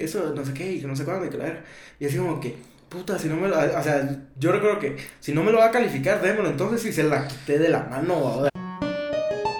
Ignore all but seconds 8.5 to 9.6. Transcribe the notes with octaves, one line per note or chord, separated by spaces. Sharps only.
F#3
D4
D#5
G#4
A5